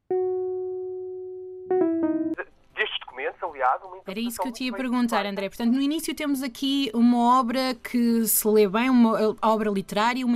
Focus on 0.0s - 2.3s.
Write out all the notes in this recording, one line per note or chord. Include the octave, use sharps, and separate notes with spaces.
F#4
F#4
E4
D#4